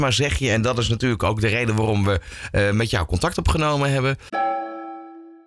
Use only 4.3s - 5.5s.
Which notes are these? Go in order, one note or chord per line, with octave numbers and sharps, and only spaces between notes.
E4 C#5 G5